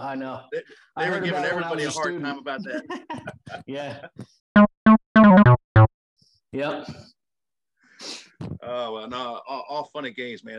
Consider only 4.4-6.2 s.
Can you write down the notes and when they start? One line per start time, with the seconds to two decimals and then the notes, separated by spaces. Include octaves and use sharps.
4.56 G#3
4.86 A3
5.16 A3
5.24 G#3
5.30 F#3
5.37 G#3
5.46 B2
5.76 A2